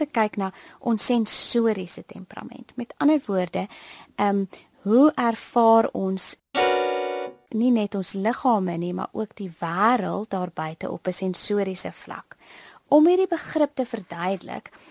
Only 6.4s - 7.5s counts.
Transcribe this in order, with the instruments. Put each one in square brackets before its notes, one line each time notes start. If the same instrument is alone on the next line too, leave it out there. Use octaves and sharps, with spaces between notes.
[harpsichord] C#4 D4 F#4 A#4 B4